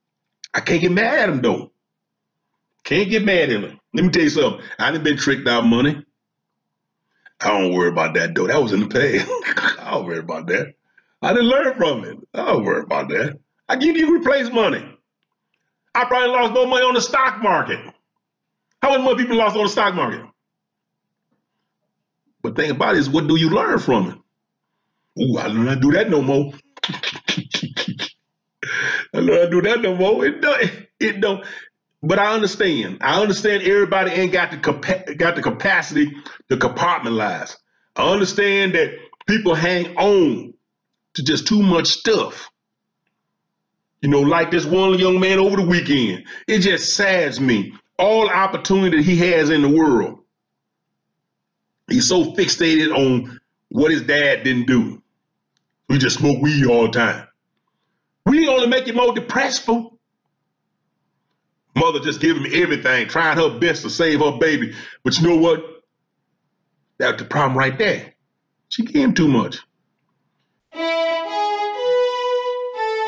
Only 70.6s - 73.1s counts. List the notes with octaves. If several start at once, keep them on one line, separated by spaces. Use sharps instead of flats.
E4
G#4
B4
A4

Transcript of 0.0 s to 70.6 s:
I can't get mad at him though. Can't get mad at him. Let me tell you something. I done been tricked out money. I don't worry about that though. That was in the past. I don't worry about that. I didn't learn from it. I don't worry about that. I give you replace money. I probably lost more money on the stock market. How much more people lost on the stock market? But thing about it is, what do you learn from it? Ooh, I don't do that no more. I not do that no more. It don't. It don't. But I understand. I understand everybody ain't got the capa- got the capacity to compartmentalize. I understand that people hang on to just too much stuff. You know, like this one young man over the weekend. It just sads me. All opportunity that he has in the world. He's so fixated on what his dad didn't do. We just smoke weed all the time. We only make you more depressed. Mother just giving me everything, trying her best to save her baby. But you know what? That's the problem right there. She gave him too much.